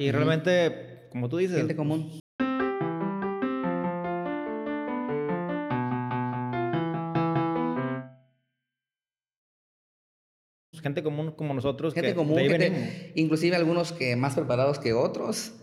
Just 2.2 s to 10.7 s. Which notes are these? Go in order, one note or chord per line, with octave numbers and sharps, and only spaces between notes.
C4
G4
E3
G3
G4
C4
F3
F3
F4
D4
A3
D4
B3
D3
F3
D4
B2
B2
B2
B2
F4
E3
E3
E3
E3
B3
C3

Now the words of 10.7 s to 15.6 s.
Gente común como nosotros. Gente común, inclusive algunos que más preparados que otros.